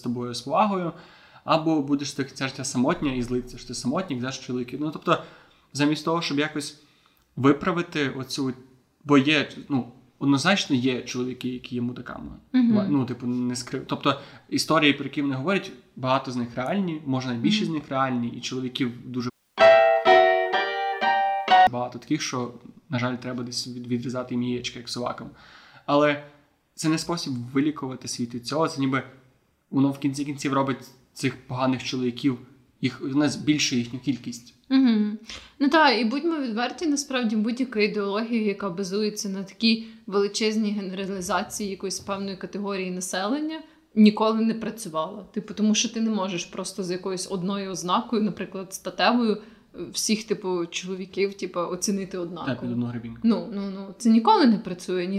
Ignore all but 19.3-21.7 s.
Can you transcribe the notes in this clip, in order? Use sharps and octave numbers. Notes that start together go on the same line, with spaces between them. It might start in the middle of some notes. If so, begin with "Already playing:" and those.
A#4 E5 G5 C#6
F#4 A#4 E5
G4 A#4 D5 G5
D5 G5 A#5
C#5 F#5 A#5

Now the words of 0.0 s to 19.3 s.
тобою з повагою, або будеш до кінця життя самотня і злиться, що ти самотній, йдеш чоловіків. Ну тобто, замість того, щоб якось виправити оцю, бо є, ну однозначно є чоловіки, які є мудаками. Uh-huh. Ну, типу, не скрив. Тобто історії, про які вони говорять, багато з них реальні, можна більшість з них реальні, і чоловіків дуже